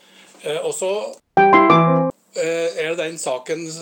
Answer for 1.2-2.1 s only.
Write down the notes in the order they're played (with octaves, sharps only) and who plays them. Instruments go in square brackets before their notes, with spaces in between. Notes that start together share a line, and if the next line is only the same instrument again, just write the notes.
[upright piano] G3 [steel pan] G5
[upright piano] E4 [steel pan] C6
[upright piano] E3 [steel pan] D6
[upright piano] C4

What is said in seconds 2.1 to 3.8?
er det den saken